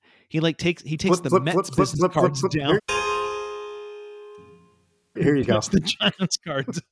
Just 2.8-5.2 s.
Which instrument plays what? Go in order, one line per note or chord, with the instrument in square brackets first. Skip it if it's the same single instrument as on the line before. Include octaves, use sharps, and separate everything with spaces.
[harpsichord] F4 G#4 C5 A5 A#5